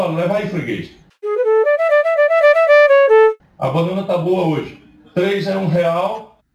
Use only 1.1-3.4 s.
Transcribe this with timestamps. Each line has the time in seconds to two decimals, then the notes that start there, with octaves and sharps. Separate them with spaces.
1.23 G#4
1.37 B4
1.44 A4
1.65 D5
1.78 E5
1.90 D5
2.04 E5
2.17 D5
2.29 E5
2.42 D5
2.54 E5
2.68 D5
2.88 C#5
3.09 A4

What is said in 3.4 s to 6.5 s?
A banana está boa hoje. 3 é um real,